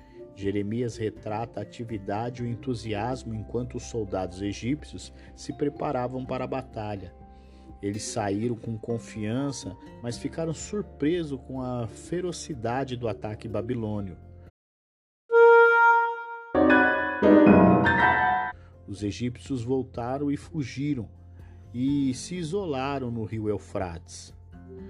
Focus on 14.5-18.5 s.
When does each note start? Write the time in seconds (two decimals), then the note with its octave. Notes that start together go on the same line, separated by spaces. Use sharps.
15.32 A#4
16.54 C4 D#4 F#4 C#5 D5
16.70 B5 F#6 G#6 A6 D#7
17.22 G3 G#3 B3 D4 D#4
17.46 F#1 G2 B2 D#7
17.84 A#5 G6 A6
17.98 F#5 A5 B5 G6 A#6 B6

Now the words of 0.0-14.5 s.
Jeremias retrata a atividade e o entusiasmo enquanto os soldados egípcios se preparavam para a batalha. Eles saíram com confiança, mas ficaram surpresos com a ferocidade do ataque babilônio.